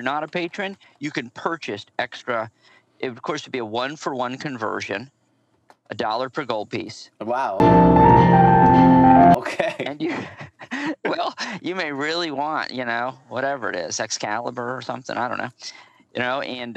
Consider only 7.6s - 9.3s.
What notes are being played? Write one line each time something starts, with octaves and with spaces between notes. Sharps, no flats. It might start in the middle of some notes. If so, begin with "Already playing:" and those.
Already playing: C2 A#2 F3 A#3 D4 A5
A5
C2 A#2 F3 A#5
A5
G5
A5
C3 F3 C4 A5
A5
A5
G5
D3 F3 F5